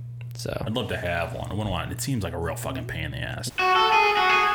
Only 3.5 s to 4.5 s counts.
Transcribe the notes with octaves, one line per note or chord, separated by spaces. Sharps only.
F#4
A4
G#4
F#4
G#4